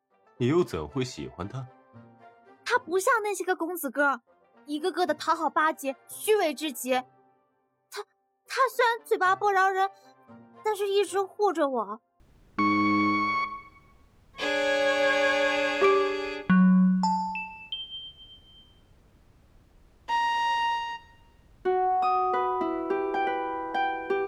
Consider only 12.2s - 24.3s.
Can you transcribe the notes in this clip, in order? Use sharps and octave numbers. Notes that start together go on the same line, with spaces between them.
G#2 C#6
D4 G#4 C#5
G4 D6 D7
F#3
A5
E7
G7
A#5
F#4
D#6
B4
E4
G4
G5
B4
G5
G4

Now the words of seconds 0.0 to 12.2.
你又怎会喜欢他？他不像那些个公子哥，一个个的讨好巴结、虚伪至极。他他虽然嘴巴不饶人，但是一直护着我。